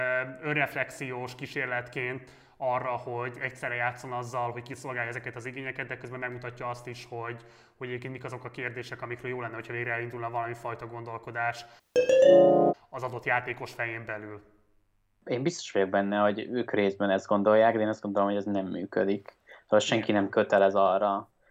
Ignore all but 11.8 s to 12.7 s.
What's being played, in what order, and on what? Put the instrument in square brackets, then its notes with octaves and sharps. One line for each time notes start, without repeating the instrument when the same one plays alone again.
[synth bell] B4
C5
[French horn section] D3 F3 G#3 C#4 F4 [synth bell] C#5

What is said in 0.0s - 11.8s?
önreflexiós kísérletként arra, hogy egyszerre játszon azzal, hogy kiszolgálja ezeket az igényeket, de közben megmutatja azt is, hogy, hogy egyébként mik azok a kérdések, amikről jó lenne, hogyha végre elindulna valami fajta gondolkodás